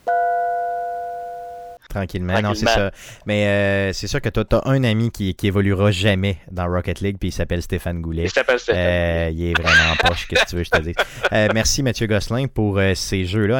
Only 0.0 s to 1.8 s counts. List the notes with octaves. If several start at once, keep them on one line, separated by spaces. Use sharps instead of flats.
B4 F5 F#6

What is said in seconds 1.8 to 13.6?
Tranquillement, non, c'est ça. Mais euh, c'est sûr que toi, t'as un ami qui, qui évoluera jamais dans Rocket League, puis il s'appelle Stéphane Goulet. Il s'appelle Stéphane. Euh, il est vraiment poche, qu'est-ce que tu veux je te dise? Euh, merci Mathieu Gosselin pour euh, ces jeux-là.